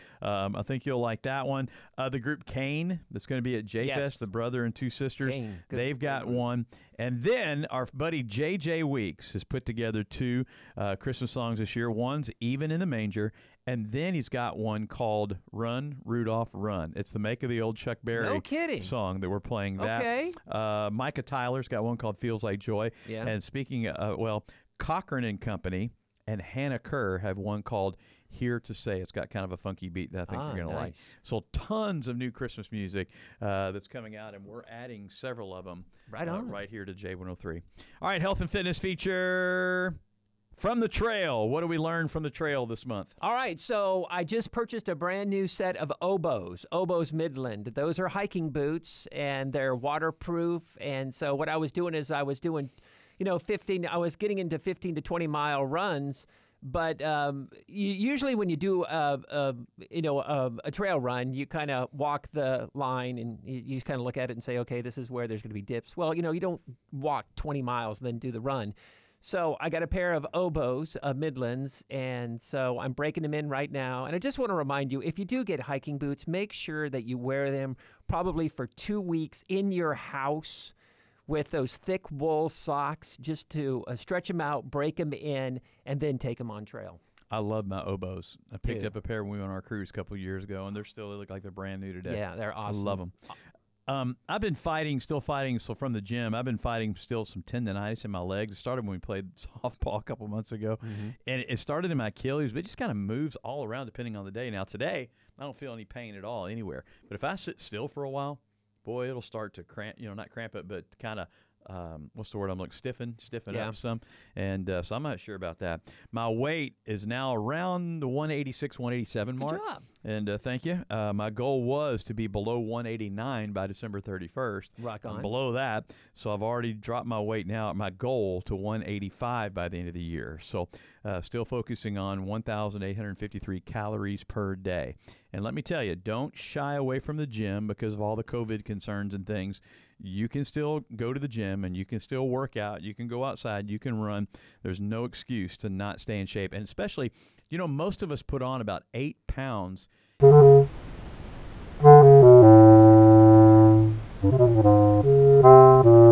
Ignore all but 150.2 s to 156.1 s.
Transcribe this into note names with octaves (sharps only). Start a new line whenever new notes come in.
C#3
D3
C#3
D3
C#3
B2
A2
G2
C3
B2
A#2
A2
G#2
C#3
C3
A#2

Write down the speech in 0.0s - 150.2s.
um, I think you'll like that one. Uh, the group Cain that's going to be at J Yes. The brother and two sisters, Cain. Good- they've got good one. And then our buddy JJ Weeks has put together two uh, Christmas songs this year. One's Even in the Manger, and then he's got one called Run, Rudolph, Run. It's the make of the old Chuck Berry No kidding. song that we're playing that. Okay. Uh, Micah Tyler's got one called Feels Like Joy. Yeah. And speaking, uh, well, Cochren and Company and Hannah Kerr have one called Here to Say. It's got kind of a funky beat that I think Ah, you're going to like. So tons of new Christmas music uh, that's coming out, and we're adding several of them Right uh, on. right here to J103. All right, health and fitness feature from the trail. What do we learn from the trail this month? All right, so I just purchased a brand new set of Oboz, Oboz Midland. Those are hiking boots and they're waterproof. And so what I was doing is I was doing, you know, 15, I was getting into 15 to 20 mile runs. But um, you, usually when you do a, a you know a, a trail run, you kind of walk the line and you, you kind of look at it and say, okay, this is where there's going to be dips. Well, you know, you don't walk 20 miles and then do the run. So I got a pair of Oboz, uh, Midlands, and so I'm breaking them in right now. And I just want to remind you, if you do get hiking boots, make sure that you wear them probably for two weeks in your house with those thick wool socks, just to uh, stretch them out, break them in, and then take them on trail. I love my Oboz. I picked Dude. up a pair when we went on our cruise a couple years ago, and they're still they look like they're brand new today. Yeah, they're awesome. I love them. Um, I've been fighting, still fighting. So from the gym, I've been fighting still some tendonitis in my legs. It started when we played softball a couple months ago, Mm-hmm. and it started in my Achilles, but it just kind of moves all around depending on the day. Now today, I don't feel any pain at all anywhere. But if I sit still for a while, boy, it'll start to cramp. You know, not cramp it, but kind of. Um, what's the word I'm looking? Stiffen, stiffen Yeah. up some, and uh, so I'm not sure about that. My weight is now around the 186, 187 mark. job. And uh, thank you. Uh, my goal was to be below 189 by December 31st. Rock I'm on. below that, so I've already dropped my weight now. My goal to 185 by the end of the year. So uh, still focusing on 1,853 calories per day. And let me tell you, don't shy away from the gym because of all the COVID concerns and things. You can still go to the gym and you can still work out. You can go outside. You can run. There's no excuse to not stay in shape. And especially, you know, most of us put on about eight pounds.